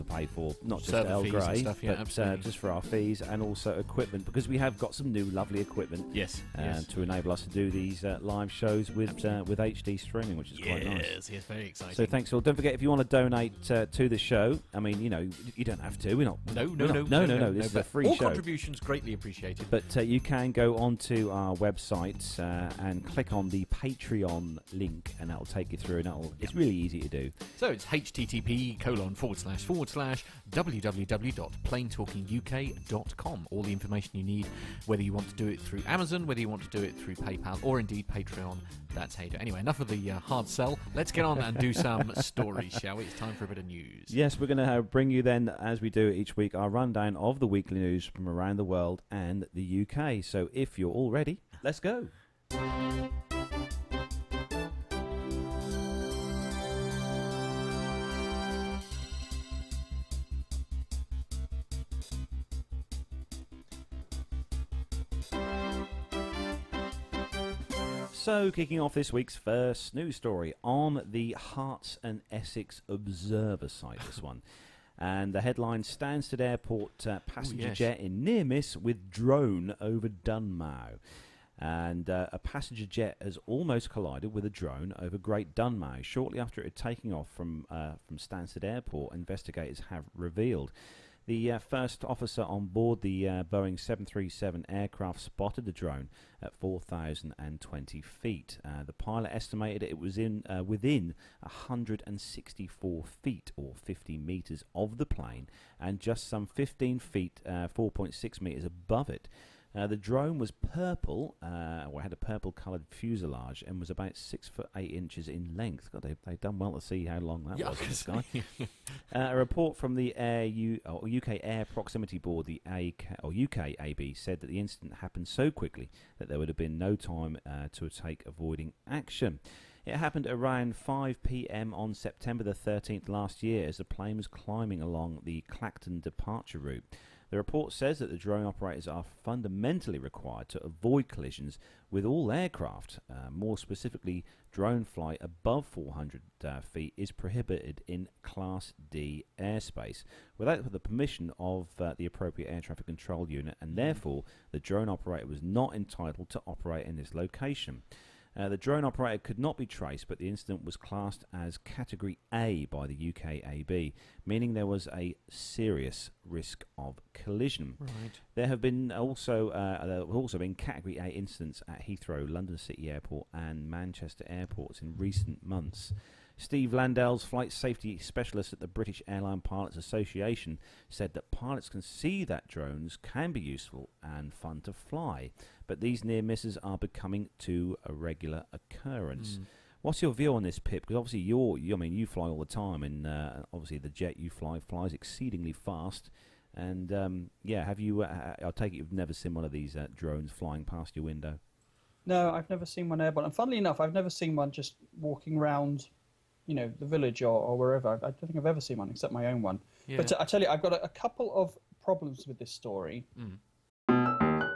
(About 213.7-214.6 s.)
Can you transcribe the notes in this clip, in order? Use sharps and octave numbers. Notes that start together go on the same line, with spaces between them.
B2
E6
D#2
F#6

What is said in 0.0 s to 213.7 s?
pay for not just Server Earl fees and Grey, stuff, yeah, but uh, absolutely. just for our fees and also equipment because we have got some new lovely equipment Yes. uh, yes. to enable us to do these uh, live shows with uh, with HD streaming, which is quite nice. Yes, yes, very exciting. So thanks all. Don't forget if you want to donate uh, to the show. I mean, you know, you don't have to. We're not. no, we're no, not- no, no, no, no. This is a but free all show. contributions greatly appreciated. But uh, you can go onto our website uh, and click on the Patreon link, and that'll take you through. And that'll, it's really easy to do. So it's http colon forward slash slash forward slash www.planetalkinguk.com. All the information you need, whether you want to do it through Amazon, whether you want to do it through PayPal, or indeed Patreon. That's how you do it. Anyway, enough of the uh, hard sell. Let's get on and do some stories, shall we? It's time for a bit of news. Yes, we're going to bring you then, as we do each week, our rundown of the weekly news from around the world and the UK. So if you're all ready, let's go. So, kicking off this week's first news story on the Herts and Essex Observer site, this one. And the headline Stansted Airport uh, passenger yes. jet in near miss with drone over Dunmow. And uh, a passenger jet has almost collided with a drone over Great Dunmow shortly after it had taken off from, uh, from Stansted Airport, investigators have revealed. The uh, first officer on board the uh, Boeing 737 aircraft spotted the drone at 4,020 feet. Uh, the pilot estimated it was in uh, within 164 feet or 50 meters of the plane and just some 15 feet, uh, 4.6 meters above it. Uh, the drone was purple, uh, or had a purple-coloured fuselage, and was about six foot eight inches in length. God, they, they've done well to see how long that Yeah, was in the sky. Uh, a report from the Air U, or UK Air Proximity Board, the AK, or UK AB, said that the incident happened so quickly that there would have been no time uh, to take avoiding action. It happened around 5 p.m. on September the 13th last year as the plane was climbing along the Clacton departure route. The report says that the drone operators are fundamentally required to avoid collisions with all aircraft. Uh, more specifically, drone flight above 400 uh, feet is prohibited in Class D airspace without the permission of uh, the appropriate air traffic control unit, and therefore the drone operator was not entitled to operate in this location. Uh, the drone operator could not be traced, but the incident was classed as Category A by the UKAB, meaning there was a serious risk of collision. Right. There have been also uh, there have also been Category A incidents at Heathrow, London City Airport, and Manchester airports in recent months. Steve Landells flight safety specialist at the British Airline Pilots Association said that pilots can see that drones can be useful and fun to fly, but these near misses are becoming too a regular occurrence. Mm. What's your view on this, Pip? Because obviously you're, you, I mean, you fly all the time, and uh, obviously the jet you fly flies exceedingly fast. And um, yeah, have you? Uh, I take it you've never seen one of these uh, drones flying past your window. No, I've never seen one airborne. And funnily enough, I've never seen one just walking around, you know, the village or, or wherever. I don't think I've ever seen one except my own one. Yeah. But uh, I tell you, I've got a, a couple of problems with this story. Mm.